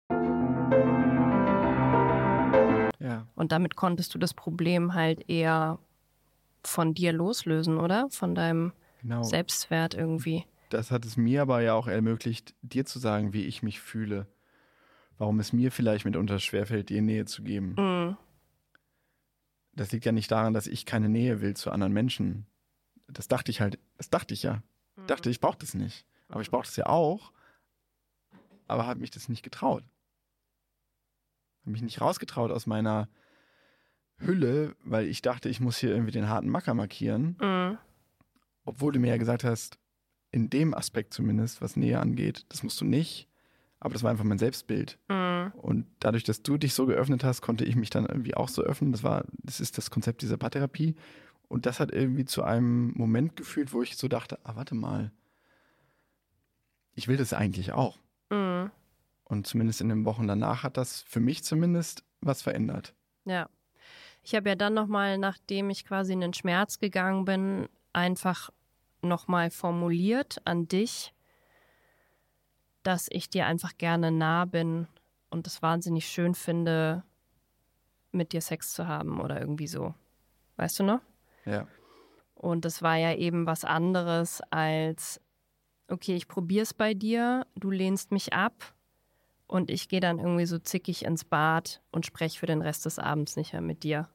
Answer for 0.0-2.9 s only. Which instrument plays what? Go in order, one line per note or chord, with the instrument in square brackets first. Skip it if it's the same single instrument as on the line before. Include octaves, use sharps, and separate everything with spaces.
[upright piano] E2 F4 A4
E2
C3
E2
C3 A4 C5
E2
C3
E2
G3
G3
C2
C3
C2 G4 A#4
C2
G3
C2
A#1 A4 C5
A2